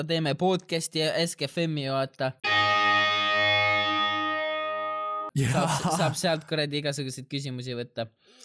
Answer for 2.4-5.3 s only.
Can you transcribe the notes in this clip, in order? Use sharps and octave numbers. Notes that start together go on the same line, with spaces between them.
D#4 G#4